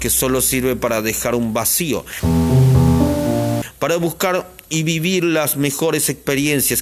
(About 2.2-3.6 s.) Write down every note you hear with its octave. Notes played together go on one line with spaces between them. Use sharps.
E2
C3
E2
D4
A#2